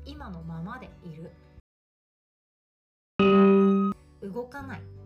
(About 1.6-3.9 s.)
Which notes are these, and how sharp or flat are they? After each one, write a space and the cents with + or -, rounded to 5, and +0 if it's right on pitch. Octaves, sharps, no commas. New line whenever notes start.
G3 +0 D#6 +15